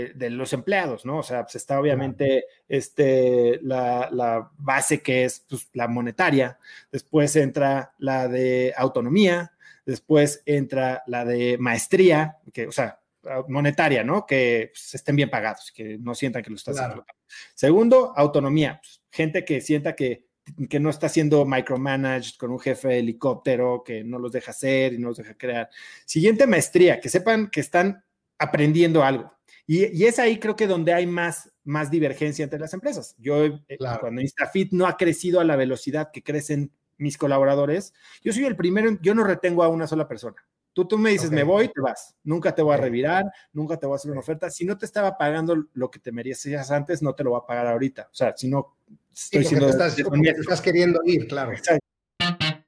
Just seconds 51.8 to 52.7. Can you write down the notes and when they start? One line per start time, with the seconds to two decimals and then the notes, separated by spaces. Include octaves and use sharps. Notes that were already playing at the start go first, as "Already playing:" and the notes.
52.21 F3
52.41 D#3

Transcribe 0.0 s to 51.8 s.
de, los empleados, ¿no? O sea, pues está obviamente este, la, base que es pues, la monetaria, después entra la de autonomía, después entra la de maestría, que, o sea, monetaria, ¿no? Que pues, estén bien pagados, que no sientan que lo estás haciendo. Segundo, autonomía, pues, gente que sienta que que no está siendo micromanaged con un jefe de helicóptero que no los deja hacer y no los deja crear. Siguiente maestría, que sepan que están aprendiendo algo. Y, es ahí creo que donde hay más, más divergencia entre las empresas. Yo, eh, cuando Instafit no ha crecido a la velocidad que crecen mis colaboradores, yo soy el primero, yo no retengo a una sola persona. Tú, tú me dices, me voy, te vas. Nunca te voy a revirar, nunca te voy a hacer una oferta. Si no te estaba pagando lo que te merecías antes, no te lo va a pagar ahorita. O sea, si no estoy siendo estás, estás, queriendo ir, claro.